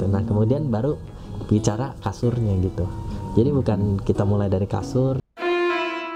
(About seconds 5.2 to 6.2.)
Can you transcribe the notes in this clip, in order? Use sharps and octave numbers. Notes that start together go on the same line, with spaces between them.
F4
E4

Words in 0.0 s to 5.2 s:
nah kemudian baru bicara kasurnya gitu jadi bukan kita mulai dari kasur